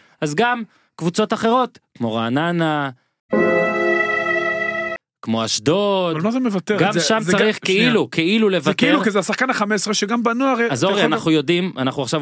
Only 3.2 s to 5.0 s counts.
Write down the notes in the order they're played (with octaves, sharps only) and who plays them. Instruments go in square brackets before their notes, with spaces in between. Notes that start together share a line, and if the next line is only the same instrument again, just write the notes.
[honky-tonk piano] F3 G#3 [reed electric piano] C5 [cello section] E5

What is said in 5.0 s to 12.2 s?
כמו אשדוד, אבל מה זה מוותר? גם זה- שם זה צריך גם- שנייה. כאילו, כאילו זה לוותר. כאילו, כי זה השחקן ה-15 שגם בנוער... אז אורי, אנחנו יודעים, אנחנו עכשיו